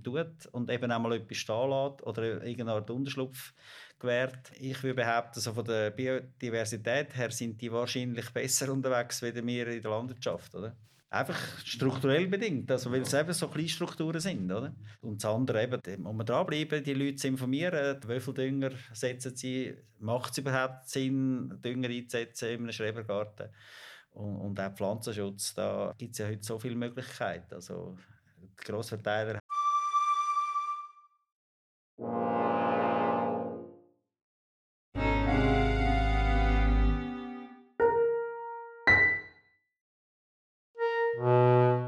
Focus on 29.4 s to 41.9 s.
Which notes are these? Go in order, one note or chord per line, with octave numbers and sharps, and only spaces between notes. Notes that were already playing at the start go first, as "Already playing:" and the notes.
D6
G2 A#2 C#3 F3 G#3
G#1 B2 C#4 D#4 A4
C3 G#3 F5 F#5
B3 C#4 G4
A#4
B6
A#4
B2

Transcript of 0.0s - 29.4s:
tut und eben einmal etwas stehen lässt oder irgendeine Art Unterschlupf gewährt. Ich würde behaupten, so von der Biodiversität her sind die wahrscheinlich besser unterwegs als wir in der Landwirtschaft, oder? Einfach strukturell bedingt, also weil es eben so kleine Strukturen sind, oder? Und das andere eben, da muss man dranbleiben, die Leute zu informieren, wie viel Dünger setzen sie, macht es überhaupt Sinn, Dünger einzusetzen in einem Schrebergarten? Und, und auch Pflanzenschutz, da gibt es ja heute so viele Möglichkeiten. Also, die Grossverteiler